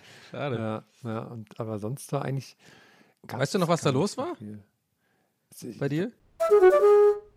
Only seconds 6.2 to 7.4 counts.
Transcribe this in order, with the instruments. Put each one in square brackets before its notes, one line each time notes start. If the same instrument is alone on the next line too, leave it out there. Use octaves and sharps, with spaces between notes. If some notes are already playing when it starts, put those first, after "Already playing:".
[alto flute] E5
G#4
F#4
D5
G#4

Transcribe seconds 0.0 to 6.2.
schade. ja, ja, und aber sonst war eigentlich. Weißt du noch, was da los so war? viel. Also Bei dir?